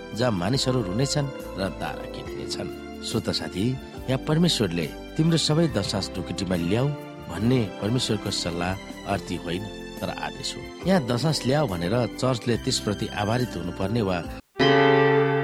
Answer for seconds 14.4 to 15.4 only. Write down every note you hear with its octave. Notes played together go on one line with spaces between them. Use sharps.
C#3 G4 A4 B5 C6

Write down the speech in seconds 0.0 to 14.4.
जहाँ मानिसहरू रुनेछन् र दारा किनिनेछन्। स्वत साथी यहाँ परमेश्वरले तिम्रो सबै दशास ढुकुटीमा ल्याऊ भन्ने परमेश्वरको सल्लाह अर्थी होइन तर आदेश हो। यहाँ दशास ल्याऊ भनेर चर्चले त्यसप्रति आभारित हुनुपर्ने वा